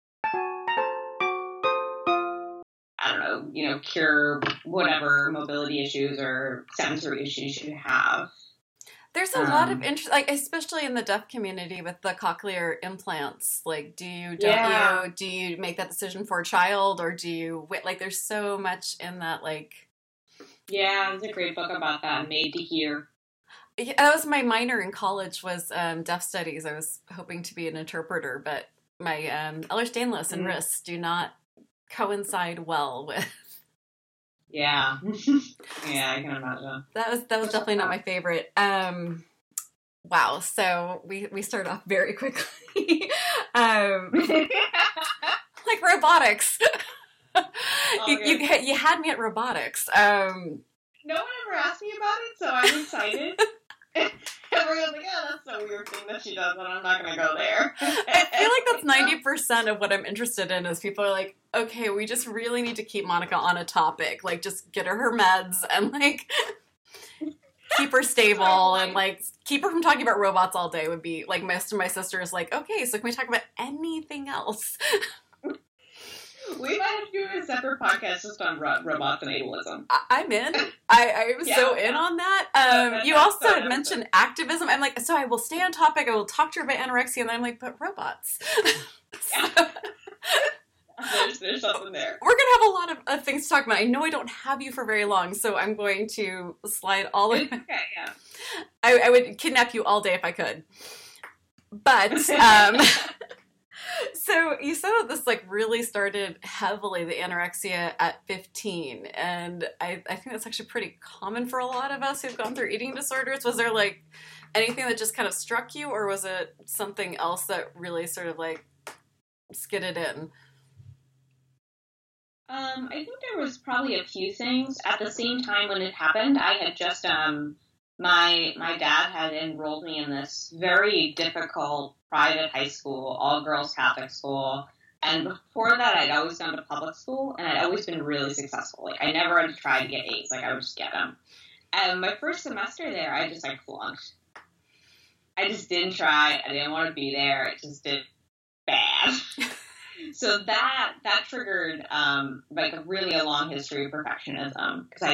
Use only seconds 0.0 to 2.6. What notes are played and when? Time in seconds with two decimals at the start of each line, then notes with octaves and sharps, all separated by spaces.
0.24 A5
0.34 F#4 G#5
0.68 A#5
0.77 A4 C5 A5
1.20 F#4 D6
1.64 A4 C5 D#6
2.07 F4 D#6